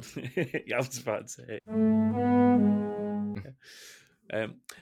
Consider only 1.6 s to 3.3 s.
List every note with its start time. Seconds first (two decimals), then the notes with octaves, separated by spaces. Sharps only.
1.71 G#2 A3
2.16 B3
2.61 G#3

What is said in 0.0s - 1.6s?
yeah, I was about to say.